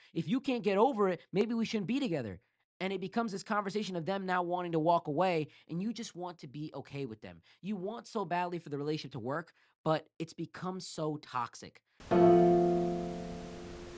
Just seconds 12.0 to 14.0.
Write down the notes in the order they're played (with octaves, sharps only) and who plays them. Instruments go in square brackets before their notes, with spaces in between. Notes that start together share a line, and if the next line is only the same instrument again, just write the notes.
[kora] F3 A3 B3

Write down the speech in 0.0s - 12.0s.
If you can't get over it, maybe we shouldn't be together. And it becomes this conversation of them now wanting to walk away, and you just want to be okay with them. You want so badly for the relationship to work, but it's become so toxic.